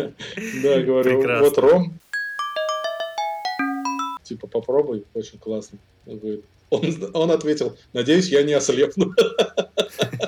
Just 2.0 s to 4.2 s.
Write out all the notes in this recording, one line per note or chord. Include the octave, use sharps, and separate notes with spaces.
G#6
D6
D#5
D6
E5
E5
G#5
F#5
C#4
B5
E6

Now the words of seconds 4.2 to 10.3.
типа попробуй, очень классно. Он говорит, он, он ответил, надеюсь, я не ослепну.